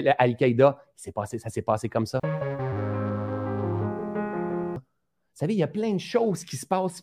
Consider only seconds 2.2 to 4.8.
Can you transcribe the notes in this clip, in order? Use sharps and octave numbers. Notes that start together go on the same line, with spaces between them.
D#3 C#5
C#3 C#5
C3 G4
G2
G#2 C4
C4
C4
C4
G4
F3
G#3
G#3
G#3
F3
F3